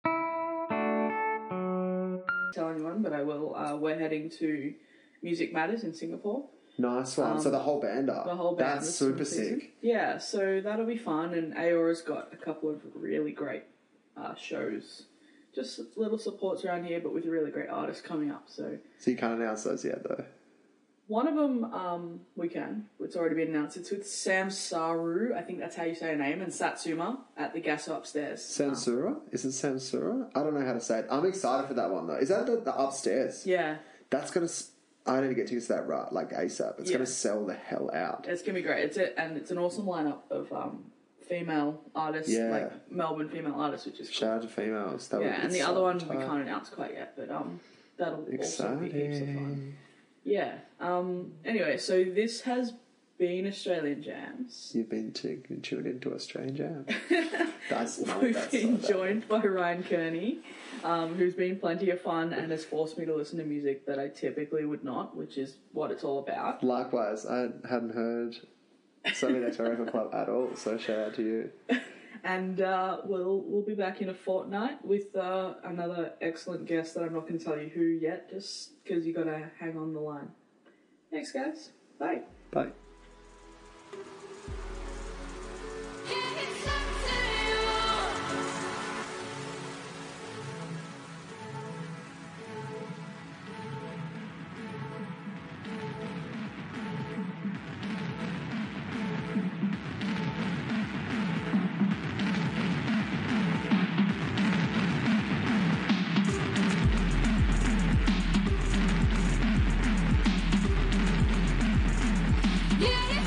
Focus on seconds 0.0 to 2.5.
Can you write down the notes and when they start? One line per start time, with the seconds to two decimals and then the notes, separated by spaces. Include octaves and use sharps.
0.05 E4
0.70 A3 D4 F#4
1.10 A4
1.51 F#3
2.29 F6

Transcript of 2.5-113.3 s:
tell anyone, but I will. Uh, we're heading to Music Matters in Singapore. Nice one. so the whole band up. um, The whole band. That's super season. sick. Yeah, so that'll be fun, and Aora's got a couple of really great uh, shows. Just little supports around here, but with really great artists coming up. So So you can't announce those yet, though. One of them, um, we can. It's already been announced. It's with Sam Saru. I think that's how you say her name, and Satsuma at the Gasso upstairs. Sansura? Is it Sansura? I don't know how to say it. I'm excited for that one though. Is that the, the upstairs? Yeah, That's gonna. I need to get tickets to that right, like ASAP. It's Yeah. gonna sell the hell out. it's gonna be great. It's a, and it's an awesome lineup of um, female artists, Yeah. like Melbourne female artists, which is cool. Shout out to females. That would Yeah, be and the so other one we tight. can't announce quite yet, but um, that'll also be heaps of fun. Exciting. Yeah. Um. Anyway, so this has been Australian Jams. You've been t- tuned into Australian Jam. That's We've that's been joined by Ryan Kearney, um, who's been plenty of fun and has forced me to listen to music that I typically would not, which is what it's all about. Likewise, I hadn't heard Sunday Next Record Club at all. So shout out to you. And uh, we'll we'll be back in a fortnight with uh, another excellent guest that I'm not going to tell you who yet, just because you got to hang on the line. Thanks, guys. Bye. Bye.